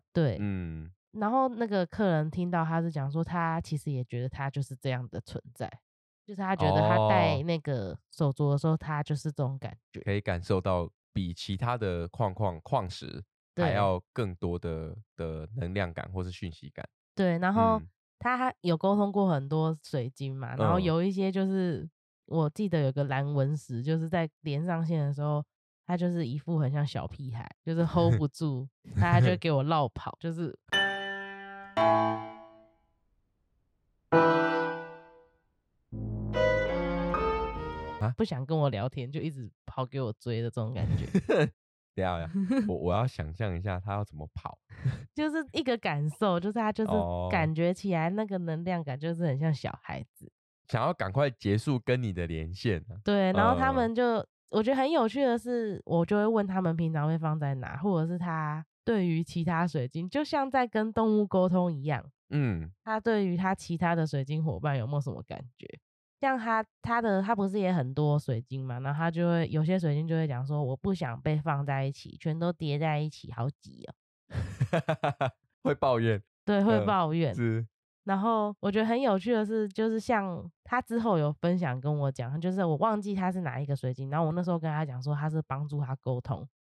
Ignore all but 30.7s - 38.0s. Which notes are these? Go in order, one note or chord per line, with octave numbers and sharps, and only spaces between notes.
G3 A6 F#7
A2 E5 G#5
E3 D4 G4 B4
G#1 A2
B4 C5 D#5
G#1 F3 C#4
C2 A4 D#6
F1 D#2 A#4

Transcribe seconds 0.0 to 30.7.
对，嗯。然后那个客人听到他是讲说，他其实也觉得他就是这样的存在，就是他觉得他戴那个手镯的时候，他就是这种感觉，可以感受到比其他的矿矿矿石还要更多的的能量感或是讯息感。对，然后他有沟通过很多水晶嘛，然后有一些就是我记得有个蓝纹石，就是在连上线的时候。他就是一副很像小屁孩，就是 hold 不住，他就 给我绕跑，就是